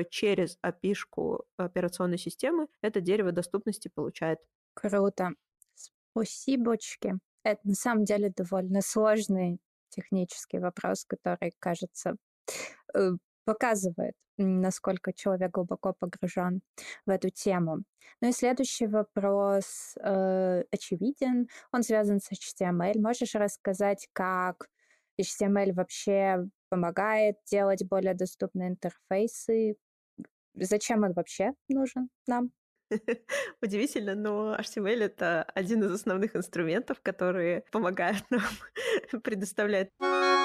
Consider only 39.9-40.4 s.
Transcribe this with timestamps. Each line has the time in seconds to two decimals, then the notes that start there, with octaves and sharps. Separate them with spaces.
40.02 C#4 F#4 C#6
40.12 D#6
40.21 G#5 C#6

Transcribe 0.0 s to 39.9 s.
через api операционной системы это дерево доступности получает. Круто. Спасибочки. Это на самом деле довольно сложный технический вопрос, который, кажется, э, показывает, насколько человек глубоко погружен в эту тему. Ну и следующий вопрос э, очевиден. Он связан с HTML. Можешь рассказать, как HTML вообще помогает делать более доступные интерфейсы. Зачем он вообще нужен нам? Удивительно, но HTML— это один из основных инструментов, которые помогают нам предоставлять